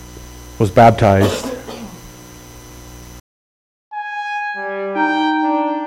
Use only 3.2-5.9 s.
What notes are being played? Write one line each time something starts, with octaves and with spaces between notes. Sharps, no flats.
G#5
G3
D#4 G5 A#5 G6
D4